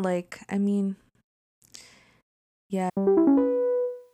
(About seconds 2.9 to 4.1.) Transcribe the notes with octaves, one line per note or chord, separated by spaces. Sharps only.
G3
G4
E4
C#4
B4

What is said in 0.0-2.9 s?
like, I mean, yeah,